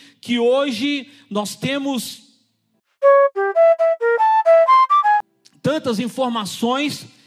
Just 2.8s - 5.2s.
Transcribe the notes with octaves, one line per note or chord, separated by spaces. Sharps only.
C#5
G4
E5
E5
A#4
A5
E5
C6
D6
G#5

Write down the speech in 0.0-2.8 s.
que hoje nós temos